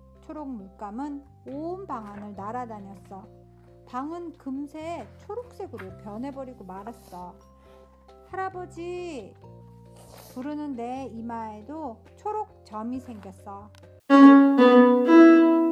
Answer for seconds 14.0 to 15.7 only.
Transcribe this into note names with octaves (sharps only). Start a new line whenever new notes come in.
C#4
B3
E4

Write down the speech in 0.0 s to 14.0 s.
초록 물감은 온 방 안을 날아다녔어. 방은 금세 초록색으로 변해버리고 말았어. 할아버지, 부르는 내 이마에도 초록 점이 생겼어.